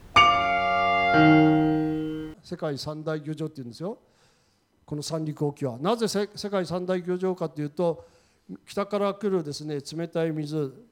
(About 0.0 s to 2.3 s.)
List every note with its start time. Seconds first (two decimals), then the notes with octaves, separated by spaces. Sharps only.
0.16 F#2 C#4 F5 D6 C#7 F7
1.14 D#3